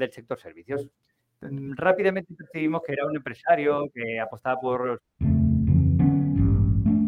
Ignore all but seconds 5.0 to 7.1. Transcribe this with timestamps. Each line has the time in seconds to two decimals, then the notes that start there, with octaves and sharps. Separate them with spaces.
5.21 D#1 F2 C#3 A3
5.67 F2 C#3 E3
5.99 D3 F#3 B3 C#4
6.36 E1 A1 G2
6.86 A3 A#3 D4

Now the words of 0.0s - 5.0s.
el sector servicios. Mm, rápidamente percibimos que era un empresario que apostaba por